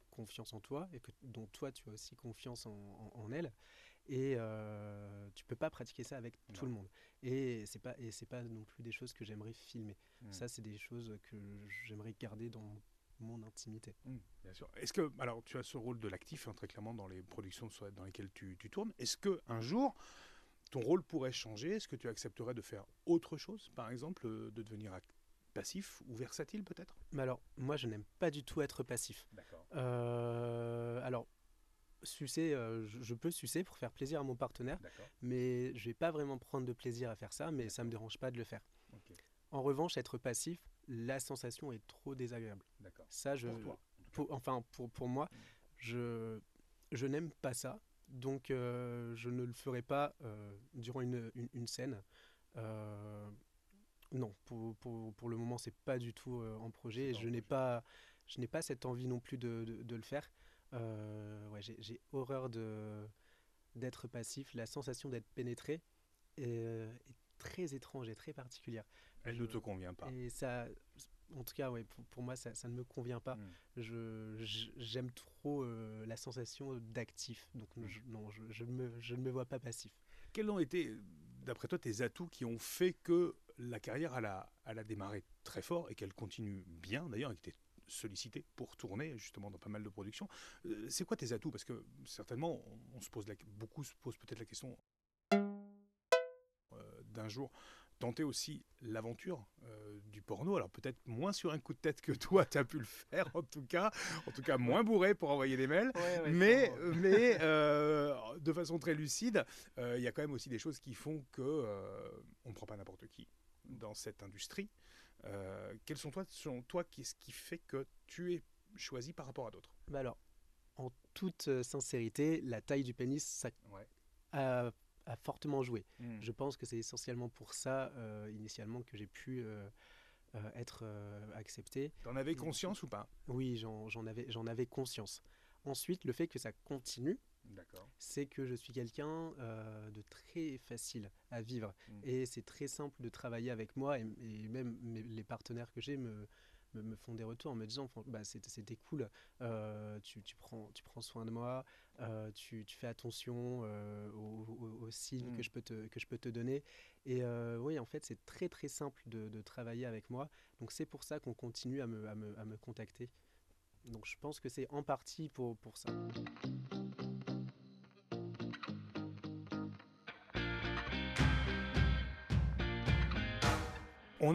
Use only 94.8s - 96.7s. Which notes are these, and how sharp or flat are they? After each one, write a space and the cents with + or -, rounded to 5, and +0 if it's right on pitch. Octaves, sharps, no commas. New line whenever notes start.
G#3 -45 F5 -35
B4 +35 E5 +0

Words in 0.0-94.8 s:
confiance en toi et que, dont toi tu as aussi confiance en, en elle. Et euh, tu peux pas pratiquer ça avec tout le monde. Et c'est pas et c'est pas non plus des choses que j'aimerais filmer. Hmm. Ça, c'est des choses que j'aimerais garder dans mon intimité. Hmm, bien sûr. Est-ce que alors tu as ce rôle de l'actif hein, très clairement dans les productions dans lesquelles tu, tu tournes. Est-ce que un jour ton rôle pourrait changer? Est-ce que tu accepterais de faire autre chose, par exemple, euh, de devenir ac- passif ou versatile peut-être? Mais alors, moi, je n'aime pas du tout être passif. D'accord. Euh, alors, sucer, euh, je, je peux sucer pour faire plaisir à mon partenaire, mais je vais pas vraiment prendre de plaisir à faire ça, mais ça me dérange pas de le faire. En revanche, être passif, la sensation est trop désagréable. Ça, je, Pour toi. en pour- enfin, pour, pour moi, Mm. je, je n'aime pas ça. Donc, euh, je ne le ferai pas euh, durant une, une, une scène. Non, pour, pour, pour le moment, c'est pas du tout en projet. Et je n'ai pas, je n'ai pas cette envie non plus de, de, de le faire. Euh, ouais, j'ai horreur de d'être passif. La sensation d'être pénétré est, euh, est très étrange et très particulière. Elle ne te convient pas. Et ça, en tout cas, ouais, pour, pour moi, ça, ça ne me convient pas. Mm. Je, j'aime trop euh, la sensation d'actif. Donc Mm. je, non, je, me, je ne me vois pas passif. Quels ont été, d'après toi, tes atouts qui ont fait que la carrière, elle a, elle a démarré très fort et qu'elle continue bien d'ailleurs, et que tu es sollicité pour tourner justement dans pas mal de productions. Euh, c'est quoi tes atouts? Parce que certainement, on, se pose la, beaucoup se posent peut-être la question